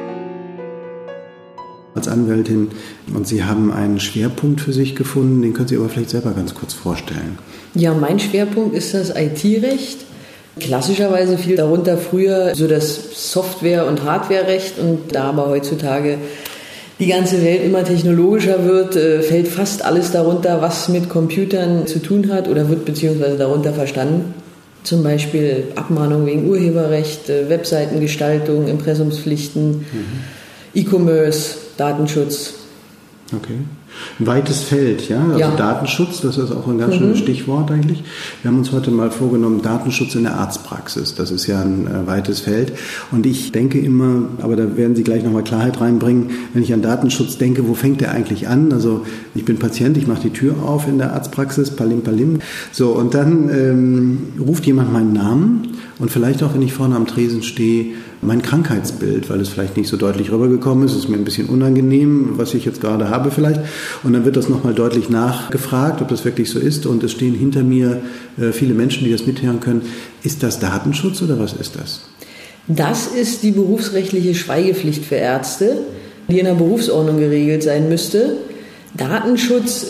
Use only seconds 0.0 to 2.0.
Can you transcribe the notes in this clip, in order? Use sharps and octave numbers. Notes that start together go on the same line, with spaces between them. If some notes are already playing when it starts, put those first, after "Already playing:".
Already playing: F3 A#3 C#4
F#4
B4
B4
C#5
B5